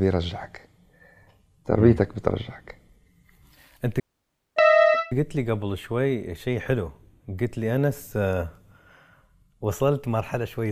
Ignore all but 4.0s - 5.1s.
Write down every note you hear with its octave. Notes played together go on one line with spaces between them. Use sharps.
D#5 E5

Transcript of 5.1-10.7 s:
قلت لي قبل شوي شيء حلو. قلت لي أنس آه، وصلت مرحلة شوي